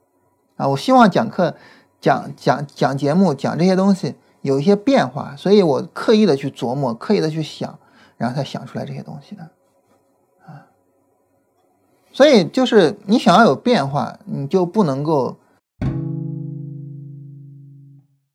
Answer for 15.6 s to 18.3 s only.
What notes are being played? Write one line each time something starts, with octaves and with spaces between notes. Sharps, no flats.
C#3 E3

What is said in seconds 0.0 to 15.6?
啊，我希望讲课、讲讲讲节目、讲这些东西有一些变化，所以我刻意的去琢磨，刻意的去想，然后才想出来这些东西的。所以就是你想要有变化，你就不能够